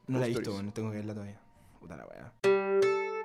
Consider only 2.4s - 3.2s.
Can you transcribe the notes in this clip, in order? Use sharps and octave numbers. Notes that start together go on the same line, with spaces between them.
G3
A4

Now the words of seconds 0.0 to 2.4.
No la he visto, bueno, tengo que verla todavía. Puta la weá.